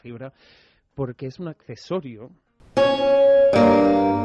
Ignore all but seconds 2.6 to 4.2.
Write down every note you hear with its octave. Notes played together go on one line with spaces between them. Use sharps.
C#4 C#5
G2 A#3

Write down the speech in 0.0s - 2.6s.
fibra, porque es un accesorio